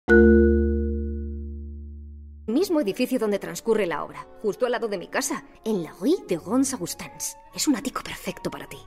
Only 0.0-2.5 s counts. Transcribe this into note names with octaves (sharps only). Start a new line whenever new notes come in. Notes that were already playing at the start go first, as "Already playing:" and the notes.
D2 A3 F4 A#4 F#6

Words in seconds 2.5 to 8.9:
mismo edificio donde transcurre la obra, justo al lado de mi casa, en la Rue de Gons Augustins. Es un ático perfecto para ti.